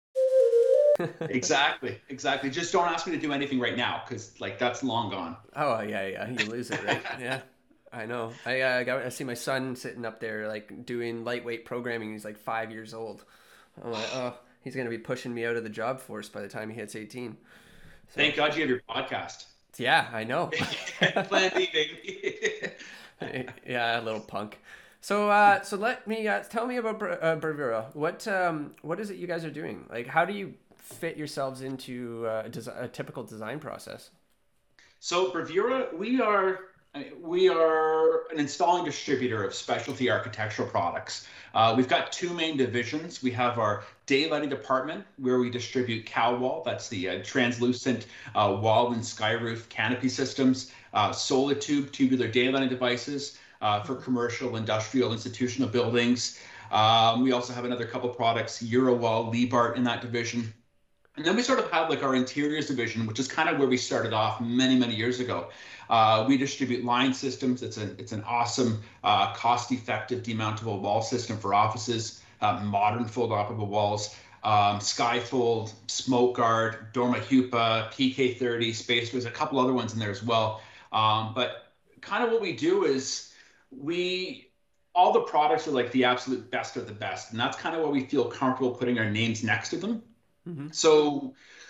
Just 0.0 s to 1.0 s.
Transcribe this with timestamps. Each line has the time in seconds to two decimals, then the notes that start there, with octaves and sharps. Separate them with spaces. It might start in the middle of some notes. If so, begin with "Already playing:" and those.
0.16 C5
0.28 C5
0.40 A#4
0.51 A#4
0.63 C5
0.74 D5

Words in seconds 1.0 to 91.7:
exactly, exactly. Just don't ask me to do anything right now, because like that's long gone. Oh yeah, yeah. You lose it, right? yeah. I know. I uh, got. I see my son sitting up there like doing lightweight programming. He's like five years old. I'm like, oh, he's gonna be pushing me out of the job force by the time he hits 18. Thank God you have your podcast. Yeah, I know. Plan B, baby. yeah, a little punk. So, uh, so let me uh, tell me about uh, Bravura. What um, what is it you guys are doing? Like, how do you fit yourselves into uh, a, desi- a typical design process? So Bravura, we are we are an installing distributor of specialty architectural products. Uh, we've got two main divisions. We have our daylighting department where we distribute Kalwall, that's the uh, translucent uh, wall and sky roof canopy systems, uh, tube, tubular daylighting devices uh, for commercial, industrial, institutional buildings. Um, we also have another couple products, Eurowall, Liebart in that division. And then we sort of have like our interiors division, which is kind of where we started off many, many years ago. Uh, we distribute line systems. It's an it's an awesome, uh, cost-effective demountable wall system for offices, uh, Modernfold-operable walls, um, Skyfold, Smoke Guard, Dorma Hüppe, PK30, Space. There's a couple other ones in there as well. Um, but kind of what we do is we all the products are like the absolute best of the best, and that's kind of what we feel comfortable putting our names next to them. So